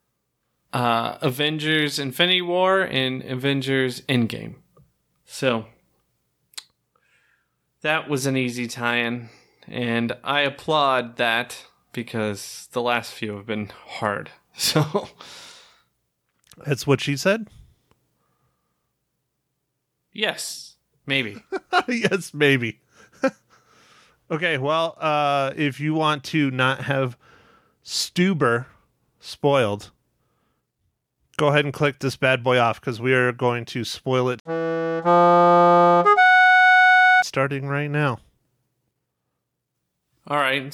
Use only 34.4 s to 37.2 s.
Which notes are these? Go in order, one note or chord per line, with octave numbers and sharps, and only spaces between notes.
E3
F3
G#4
F#5